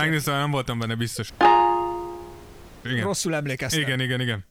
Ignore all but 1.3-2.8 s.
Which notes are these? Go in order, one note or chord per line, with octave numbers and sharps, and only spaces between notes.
F4 G#4 A#5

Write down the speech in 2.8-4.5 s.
Igen, Rosszul emlékeztem. igen, igen. igen.